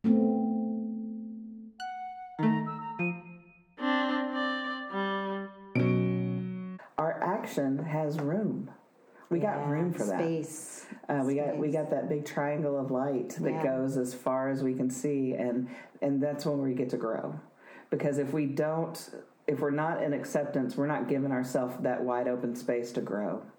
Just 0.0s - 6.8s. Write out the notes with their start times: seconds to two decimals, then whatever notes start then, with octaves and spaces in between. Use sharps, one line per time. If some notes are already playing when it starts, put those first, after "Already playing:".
0.04 A3 B3 C4
1.80 F#5 F#6
2.39 D#3 A3 A#5
2.66 E6
2.80 A#5
2.99 F3 D#7
3.79 C4 D4
4.29 C4 D5
4.91 G3
5.75 B2 F#3 C#4 D7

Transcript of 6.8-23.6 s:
our action has room. We got Yeah, room for that. Space. Uh, we got we got that big triangle of light that Yeah. goes as far as we can see, and and that's when we get to grow. Because if we don't, if we're not in acceptance, we're not giving ourselves that wide open space to grow.